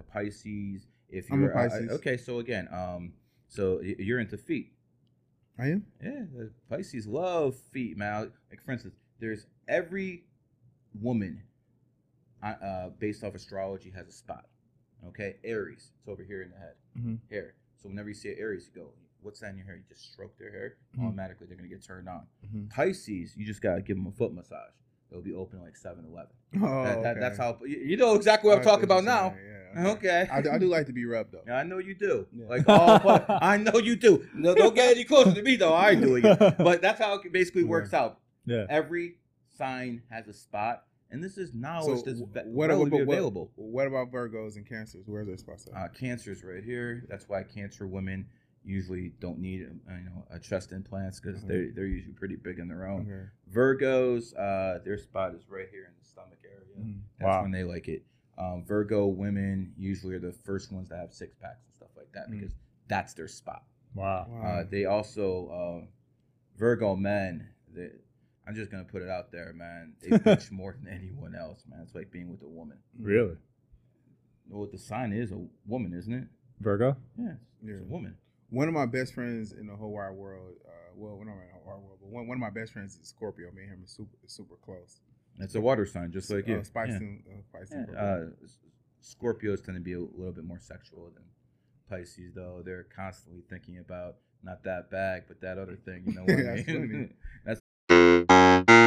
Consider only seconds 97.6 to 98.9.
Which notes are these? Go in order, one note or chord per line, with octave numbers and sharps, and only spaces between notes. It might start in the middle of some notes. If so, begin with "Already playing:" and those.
F2
F#2
A#2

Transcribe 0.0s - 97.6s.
Pisces, if I'm a you're uh, Pisces. okay, so again, um, so you're into feet. I am. Yeah, Pisces love feet, man. Like for instance, there's every woman, uh, uh, based off astrology, has a spot. Okay, Aries, it's over here in the head, Mhm. hair. So whenever you see an Aries, you go, "What's that in your hair?" You just stroke their hair. Mhm. Automatically, they're gonna get turned on. Mhm. Pisces, you just gotta give them a foot massage. They'll be open like 7-Eleven. Oh, That- that- okay. That's how you know exactly what I'm talking about now. Yeah, Okay. I, do- I do like to be rubbed though. Yeah, I know you do. Yeah. Like, oh, but I know you do. No, don't get any closer to me though. I ain't doing it. But that's how it basically works out. Yeah. Every sign has a spot, and this is knowledge that's ve- what, what, what, available. what about Virgos and Cancers? Where's their spots at? Uh, cancer's right here. That's why cancer women usually don't need uh, you know a chest implants because Mhm. they're they're usually pretty big on their own. okay. Virgos, uh, their spot is right here in the stomach area. Mhm. That's Wow. when they like it. Um, Virgo women usually are the first ones that have six packs and stuff like that Mm. because that's their spot. Wow. Wow. Uh, they also uh, Virgo men. They, I'm just gonna put it out there, man. They bitch more than anyone else, man. It's like being with a woman. Really? Well, the sign is a woman, isn't it? Virgo? Yeah, it's Yeah. a woman. One of my best friends in the whole wide world, uh, well, not in the whole wide world, but one, one of my best friends is Scorpio. Me and him are super, super close. It's a water sign, just like you. Uh, Spice Yeah. and, uh, Spice Yeah, and uh, Scorpios tend to be a little bit more sexual than Pisces, though. They're constantly thinking about not that bag, but that other thing. You know what I That's mean? that's